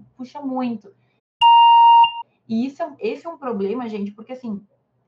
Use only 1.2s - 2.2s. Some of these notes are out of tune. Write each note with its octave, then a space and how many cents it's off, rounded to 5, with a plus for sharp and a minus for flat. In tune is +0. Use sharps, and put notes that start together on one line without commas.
A#5 +0